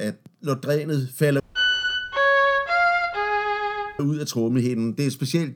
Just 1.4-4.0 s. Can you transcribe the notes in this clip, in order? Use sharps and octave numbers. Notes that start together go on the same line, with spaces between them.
F#6
C#5
F5
G#4